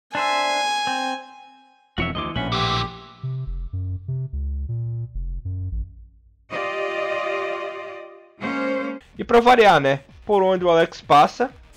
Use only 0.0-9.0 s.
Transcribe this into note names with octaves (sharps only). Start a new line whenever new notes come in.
D4 C5 E5 G#5
C4
E1 F2 E3 F#4 C#5 E5
D2 D#3 E3 D#5 C6 D6
A#1 A2 C#4 B4 E5 F#5
A#2 E3 G4
C3
F1
F#2
C3
C#2
A#2
F1
F#2
A1
F4 G4 D5 D#5
G#3 A#3 C#4 C5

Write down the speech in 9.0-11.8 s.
E para variar, né? Por onde o Alex passa,